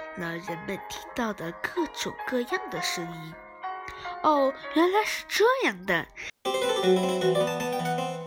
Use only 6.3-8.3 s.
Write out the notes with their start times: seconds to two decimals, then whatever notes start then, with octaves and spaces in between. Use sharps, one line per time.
6.45 C4 G4
6.54 C5
6.62 C4 B4
6.69 A4
6.76 G4
6.83 F#3 F#4
6.96 E4
7.03 C4
7.09 E4
7.21 E3 F#4
7.35 D5
7.41 B3
7.47 A5
7.60 B3 A5
7.73 G5
7.80 E3
7.85 F#5
7.98 C4